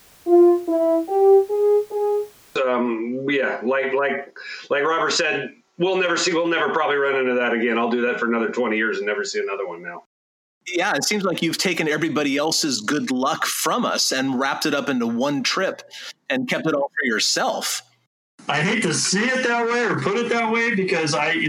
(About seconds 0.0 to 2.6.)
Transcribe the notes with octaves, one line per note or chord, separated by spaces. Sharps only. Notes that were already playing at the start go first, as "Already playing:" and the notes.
F4
E4
G4
G#4
G#4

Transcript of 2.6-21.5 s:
Um, yeah, like like like Robert said, we'll never see. We'll never probably run into that again. I'll do that for another twenty years and never see another one now. Yeah, it seems like you've taken everybody else's good luck from us and wrapped it up into one trip and kept it all for yourself. I hate to see it that way or put it that way because I, you